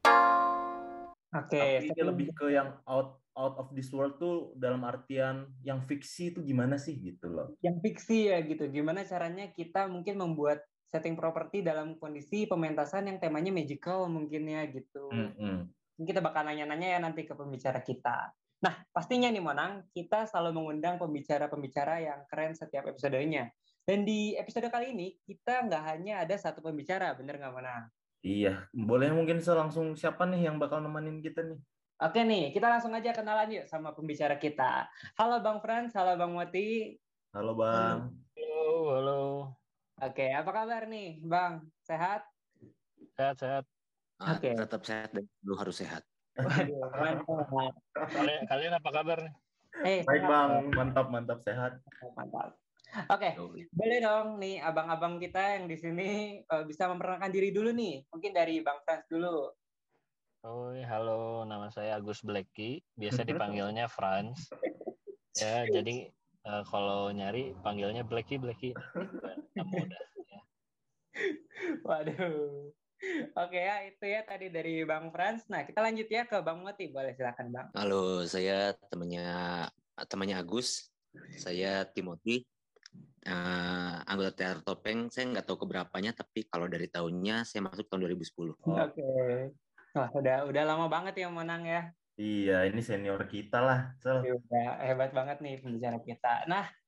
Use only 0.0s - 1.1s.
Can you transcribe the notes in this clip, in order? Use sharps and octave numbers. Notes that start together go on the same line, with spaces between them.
F3 A#3 C#4 F4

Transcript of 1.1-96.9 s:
Oke, Tapi setting- lebih ke yang out out of this world tuh dalam artian yang fiksi itu gimana sih gitu loh. yang fiksi ya gitu. Gimana caranya kita mungkin membuat setting properti dalam kondisi pementasan yang temanya magical mungkin ya gitu. Mm-mm. Mungkin Kita bakal nanya-nanya ya nanti ke pembicara kita. Nah, pastinya nih Monang, kita selalu mengundang pembicara-pembicara yang keren setiap episodenya. Dan di episode kali ini, kita nggak hanya ada satu pembicara, bener nggak Monang? Iya, boleh mungkin Sal langsung siapa nih yang bakal nemenin kita nih? Oke nih, kita langsung aja kenalan yuk sama pembicara kita. Halo Bang Frans, halo Bang Moti. Halo Bang. Halo, halo. Oke, apa kabar nih Bang? Sehat? Sehat-sehat. Ah, Oke. Tetap sehat dan lu harus sehat. Waduh. Kalian, kalian apa kabar nih? Eh, Baik sehat. Bang, mantap mantap sehat. Mantap. Oke, boleh dong nih abang-abang kita yang di sini eh, bisa memperkenalkan diri dulu nih. Mungkin dari Bang Frans dulu. Oh, halo, nama saya Agus Blacky. Biasa dipanggilnya Franz. Ya, jadi eh, kalau nyari panggilnya Blacky Blacky. Udah. Ya. Waduh. Oke ya, itu ya tadi dari Bang Frans. Nah, kita lanjut ya ke Bang Moti. Boleh silakan Bang. Halo, saya temannya temannya Agus. Saya Timothy. Eh, anggota teater topeng. Saya nggak tahu keberapanya, tapi kalau dari tahunnya saya masuk tahun 2010. Oh, Oke. Wah, udah udah lama banget ya menang ya. iya, ini senior kita lah. Sal. Ya Udah hebat banget nih pembicara kita. Nah,